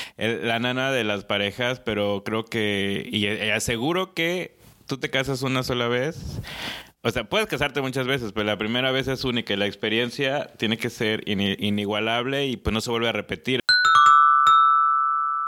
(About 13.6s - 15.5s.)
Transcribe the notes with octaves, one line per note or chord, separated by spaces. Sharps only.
F#6
E6
D6
E6
E6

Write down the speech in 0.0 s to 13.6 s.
la, nana de las parejas, pero creo que, y, y aseguro que tú te casas una sola vez, o sea, puedes casarte muchas veces, pero la primera vez es única y la experiencia tiene que ser in inigualable y pues no se vuelve a repetir.